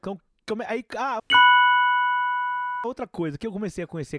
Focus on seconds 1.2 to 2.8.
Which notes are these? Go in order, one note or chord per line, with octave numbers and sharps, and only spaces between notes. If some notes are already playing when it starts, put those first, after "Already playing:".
B5 F#6 C#7 F#7